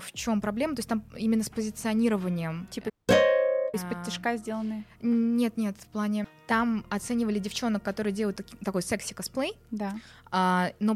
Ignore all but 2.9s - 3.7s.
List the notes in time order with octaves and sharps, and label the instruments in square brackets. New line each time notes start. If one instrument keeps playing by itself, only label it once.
[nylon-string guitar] C5 C#5 D#5